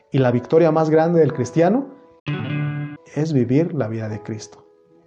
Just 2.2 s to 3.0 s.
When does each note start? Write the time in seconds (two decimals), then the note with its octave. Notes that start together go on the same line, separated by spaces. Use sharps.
2.28 D3
2.33 F#3
2.39 A2
2.44 C3
2.50 D3